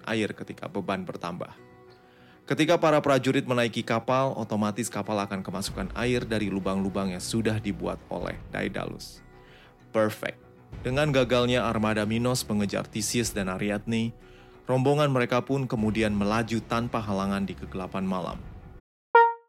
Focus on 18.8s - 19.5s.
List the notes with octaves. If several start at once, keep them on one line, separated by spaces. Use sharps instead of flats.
A#4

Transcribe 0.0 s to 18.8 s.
air ketika beban bertambah. Ketika para prajurit menaiki kapal, otomatis kapal akan kemasukan air dari lubang-lubang yang sudah dibuat oleh Daedalus. Perfect. Dengan gagalnya armada Minos mengejar Theseus dan Ariadne, rombongan mereka pun kemudian melaju tanpa halangan di kegelapan malam.